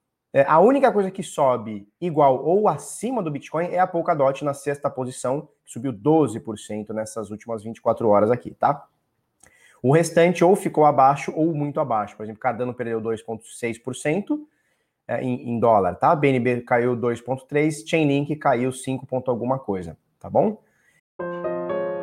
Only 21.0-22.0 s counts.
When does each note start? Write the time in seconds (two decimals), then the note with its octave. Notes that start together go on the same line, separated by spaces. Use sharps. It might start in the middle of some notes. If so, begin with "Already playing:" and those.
21.19 F3 C5
21.44 F3 D#5
21.69 G#3 C#5